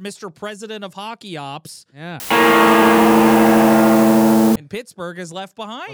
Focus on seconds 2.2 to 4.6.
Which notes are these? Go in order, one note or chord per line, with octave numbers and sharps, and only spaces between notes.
A2 A#3